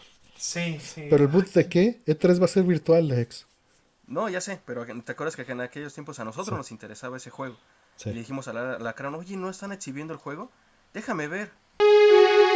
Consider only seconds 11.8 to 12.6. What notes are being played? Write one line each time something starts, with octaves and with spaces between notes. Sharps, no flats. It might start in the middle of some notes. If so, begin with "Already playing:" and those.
Already playing: G#4
F#4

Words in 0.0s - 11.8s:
Sí, sí. ¿Pero el boot de qué? E3 va a ser virtual, Lex. No, ya sé, pero ¿te acuerdas que en aquellos tiempos a nosotros nos interesaba ese juego? Y le dijimos a la, la oye, ¿no están exhibiendo el juego? Déjame ver.